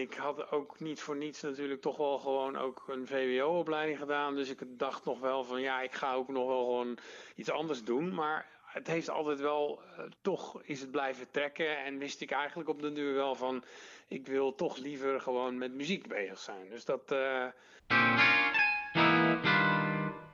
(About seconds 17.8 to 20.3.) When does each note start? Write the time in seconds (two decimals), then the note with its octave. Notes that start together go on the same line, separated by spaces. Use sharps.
17.91 A#2 D3 C4 C#4 G4
18.17 C#4 D4 F4 G4 A#4 C#5
18.54 G#5 A5
18.95 E3 G#3 A#3 B3 D#4 E4
19.44 D#3 G3 D4 F4 B4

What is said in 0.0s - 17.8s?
ik had ook niet voor niets natuurlijk toch wel gewoon ook een VWO-opleiding gedaan. Dus ik dacht nog wel van ja, ik ga ook nog wel gewoon iets anders doen. Maar het heeft altijd wel, uh, toch is het blijven trekken. En wist ik eigenlijk op de duur wel van, ik wil toch liever gewoon met muziek bezig zijn. Dus dat... Uh,